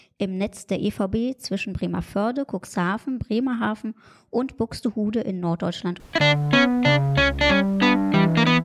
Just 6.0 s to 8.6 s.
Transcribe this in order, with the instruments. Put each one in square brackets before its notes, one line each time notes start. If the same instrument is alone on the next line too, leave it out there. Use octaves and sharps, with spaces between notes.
[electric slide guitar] E4
[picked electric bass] D3 [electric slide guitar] D4
[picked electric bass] B3 [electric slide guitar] C#4
[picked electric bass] C#3 [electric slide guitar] D4
[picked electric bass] C#2 [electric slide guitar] C#4
[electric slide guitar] D4
[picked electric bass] G3 [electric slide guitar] C#4
[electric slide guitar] B3 [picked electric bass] D4
[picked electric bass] E3 [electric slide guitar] G3
[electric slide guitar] A#3
B3